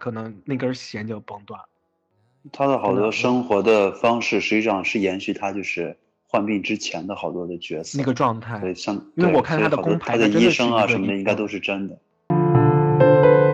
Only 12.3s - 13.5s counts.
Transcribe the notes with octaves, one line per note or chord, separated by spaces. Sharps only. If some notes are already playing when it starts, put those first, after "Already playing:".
Already playing: D3 F3 B5
D3
D3 C5
B4